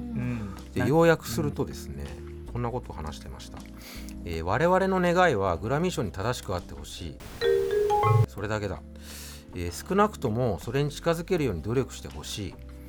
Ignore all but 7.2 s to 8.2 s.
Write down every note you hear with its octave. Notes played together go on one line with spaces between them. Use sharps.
G4 A#4
G#4
G#5
A2 C3